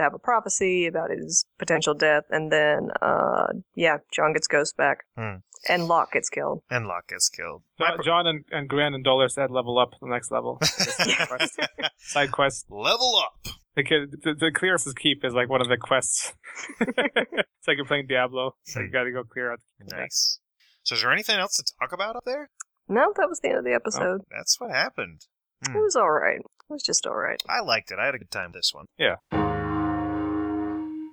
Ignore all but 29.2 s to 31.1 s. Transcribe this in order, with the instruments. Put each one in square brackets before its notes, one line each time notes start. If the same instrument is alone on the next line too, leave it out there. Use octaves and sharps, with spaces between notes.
[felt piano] D#2 G#2 [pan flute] D#4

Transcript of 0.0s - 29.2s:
have a prophecy about his potential death, and then uh yeah, Jon gets Ghost back, Hmm. and Locke gets killed. And Locke gets killed. Jo- Jon and, and Gran and Dollar said level up the next level. Side quest. Side quest. Level up. The, kid, the, the clearest keep is like one of the quests. it's like you're playing Diablo, so you got to go clear out. The. Nice. So, is there anything else to talk about up there? No, that was the end of the episode. That's what happened. It was all right. It was just all right. I liked it. I had a good time this one. Yeah.